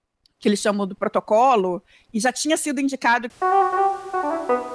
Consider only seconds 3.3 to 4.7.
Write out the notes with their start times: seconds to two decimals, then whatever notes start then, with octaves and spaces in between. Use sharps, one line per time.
3.41 F#4
3.51 G4
3.61 F#4
3.72 F#4
3.77 G4
4.13 F#4
4.23 D4
4.30 E4
4.49 B3